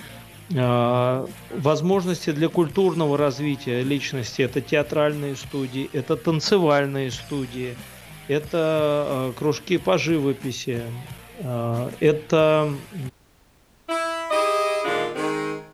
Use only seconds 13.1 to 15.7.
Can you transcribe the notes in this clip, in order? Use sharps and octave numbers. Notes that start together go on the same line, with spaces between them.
E4
E4 G4 G#4 D#5
A#2 D3 D#3 G#3 D4 F4
D#3 G#3 C4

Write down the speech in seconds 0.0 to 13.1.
А, возможности для культурного развития личности это театральные студии, это танцевальные студии, это а, кружки по живописи, это